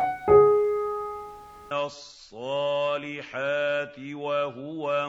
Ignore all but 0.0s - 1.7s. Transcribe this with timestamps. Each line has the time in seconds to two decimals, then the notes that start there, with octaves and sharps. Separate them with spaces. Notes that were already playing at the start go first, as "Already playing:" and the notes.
Already playing: F#5
0.28 G#4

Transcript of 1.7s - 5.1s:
الصَّالِحَاتِ وَهُوَ